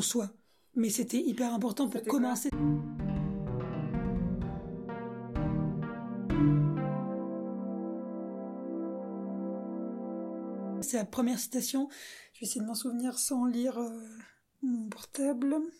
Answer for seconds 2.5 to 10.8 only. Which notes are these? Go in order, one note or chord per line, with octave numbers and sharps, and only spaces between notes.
D3 A#3
D#3 G3
D3
D#3
B2 D#3
E3
D#3
F3 A#3
F#3
F3
E3 G3
A#3
D#3 G3
A#3
D3 E4
C4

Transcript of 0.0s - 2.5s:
soi. Mais c'était hyper important pour commencer.